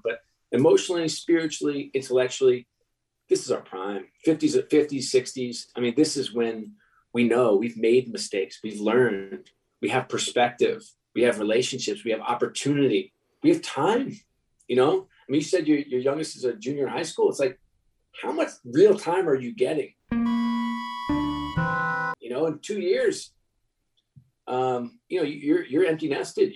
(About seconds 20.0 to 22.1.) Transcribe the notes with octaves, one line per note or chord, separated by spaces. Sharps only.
A#3
B5 C#6
D2 D4
E3 C4 B4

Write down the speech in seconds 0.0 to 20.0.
But emotionally, spiritually, intellectually, this is our prime. 50s, 50s, 60s. I mean, this is when we know we've made mistakes. We've learned. We have perspective. We have relationships. We have opportunity. We have time. You know, Mean, you said your, your youngest is a junior in high school. It's like, how much real time are you getting?